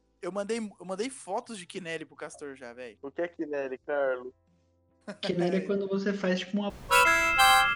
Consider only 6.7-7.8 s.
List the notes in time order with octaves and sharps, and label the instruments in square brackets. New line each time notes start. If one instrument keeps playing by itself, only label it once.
[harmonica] B4 C#5 B5 [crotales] E6 F6 E7
[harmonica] E4 [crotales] G#6 C7
[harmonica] C5 G5 [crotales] D6 C7 G7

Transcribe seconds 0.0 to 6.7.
Eu mandei, eu mandei fotos de quenelle pro Castor já, velho. O que é quinete, Carlos? Quenelle é quando você faz, tipo, uma.